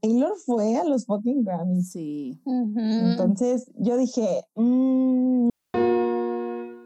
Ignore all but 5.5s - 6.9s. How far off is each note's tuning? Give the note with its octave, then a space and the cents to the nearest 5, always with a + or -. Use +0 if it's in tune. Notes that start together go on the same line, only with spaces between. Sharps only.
A#3 +30 F4 +45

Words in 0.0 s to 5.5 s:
Taylor fue a los fucking Grammys. Sí. Entonces yo dije, "Mm,